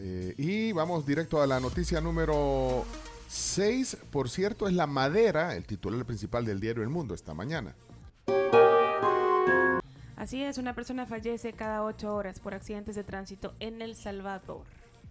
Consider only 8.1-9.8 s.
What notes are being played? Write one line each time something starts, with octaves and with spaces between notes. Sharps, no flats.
G4 C#5
G4 A#4 D#5 G#5
F#4 G#4 C6
F2 G#6